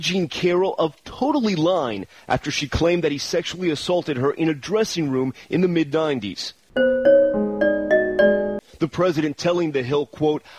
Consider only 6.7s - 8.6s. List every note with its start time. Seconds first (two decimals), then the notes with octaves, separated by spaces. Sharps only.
6.76 B3 C5
7.05 D#4 C#5
7.34 G#3
7.61 D#4 D5
7.90 F#4 D#5
8.19 G#3 D5